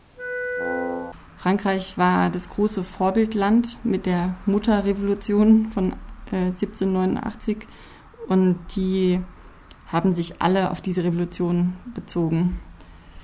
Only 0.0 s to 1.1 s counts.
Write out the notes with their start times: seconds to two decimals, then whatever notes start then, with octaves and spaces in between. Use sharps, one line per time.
0.17 B4
0.59 F2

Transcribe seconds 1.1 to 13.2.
Frankreich war das große Vorbildland mit der Mutterrevolution von äh, 1789 und die haben sich alle auf diese Revolution bezogen.